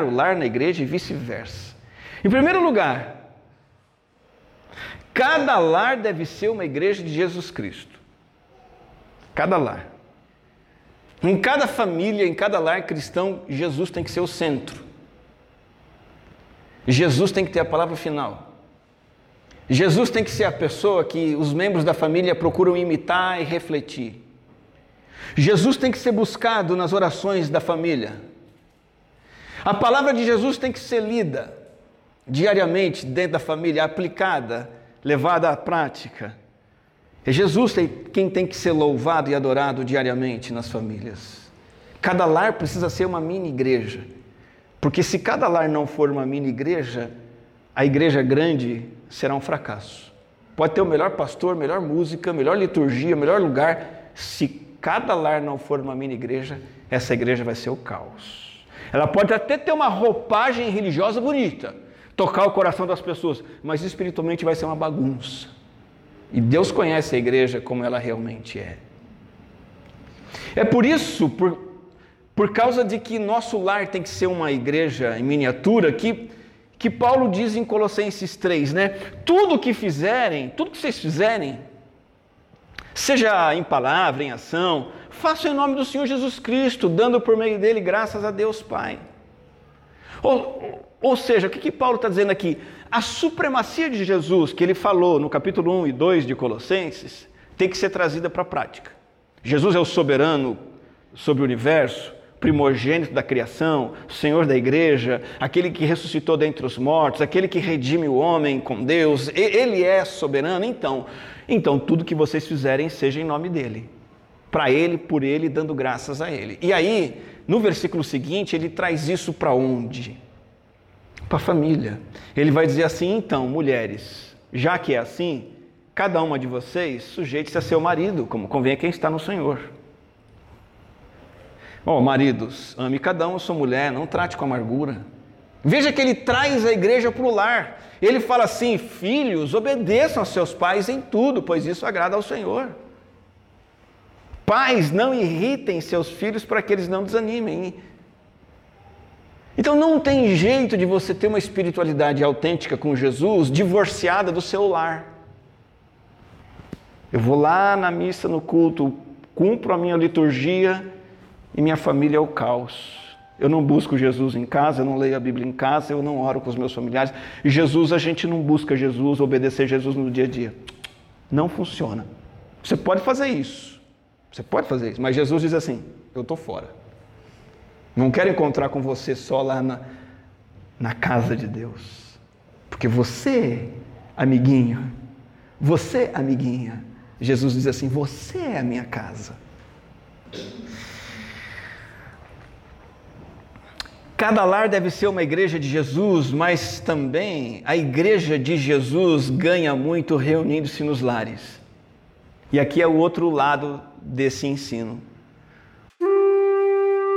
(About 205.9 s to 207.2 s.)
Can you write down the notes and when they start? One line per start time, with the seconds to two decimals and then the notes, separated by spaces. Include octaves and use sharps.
206.01 F4
206.06 G4